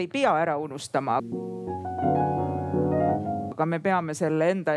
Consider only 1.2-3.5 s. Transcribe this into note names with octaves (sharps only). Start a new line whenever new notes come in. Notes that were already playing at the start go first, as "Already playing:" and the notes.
Already playing: A#2 F#3 A#3
F#3 A#3
F#2 G#5
F#5
F#5
D3 F#3 B3 F5
G#5
F#5
F#2
D3 F#3 B3
D#5
F5
G#2 F#5
F5